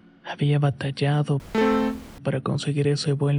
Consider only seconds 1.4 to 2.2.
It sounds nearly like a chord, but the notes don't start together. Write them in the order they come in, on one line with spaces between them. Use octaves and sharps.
A3 A4 C4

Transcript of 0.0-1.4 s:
Había batallado